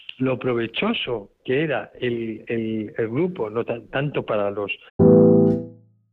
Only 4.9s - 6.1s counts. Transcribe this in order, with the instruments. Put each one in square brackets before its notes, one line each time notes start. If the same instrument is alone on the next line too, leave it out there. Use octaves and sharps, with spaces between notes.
[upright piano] A2 E3 G3 B3